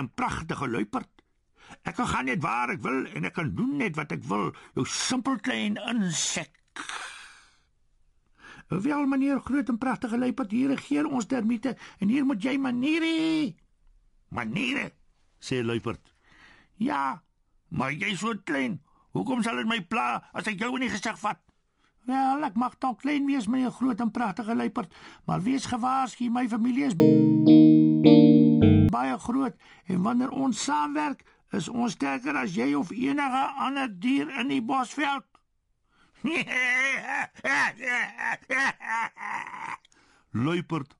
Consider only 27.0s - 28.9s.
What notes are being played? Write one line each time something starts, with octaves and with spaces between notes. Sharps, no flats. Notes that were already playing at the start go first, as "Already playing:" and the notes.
Already playing: C3 D#3 A3 D#4 A#4
D#3 A#3 D#4
D#3 A#3 D4
G1 G2 D#3 A3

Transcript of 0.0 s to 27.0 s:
en pragtige luiperd. Ek kan gaan net waar ek wil en ek kan doen net wat ek wil, jou simpel klein insek. Wel meneer groot en pragtige luiperd, hier regeer ons termiete en hier moet jy maniere. Maniere, sê luiperd. Ja, maar jy so klein. Hoekom sal dit my pla as ek jou in die gesig vat? Wel, ek mag dalk klein wees met 'n groot en pragtige luiperd, maar wees gewaarsku, my familie is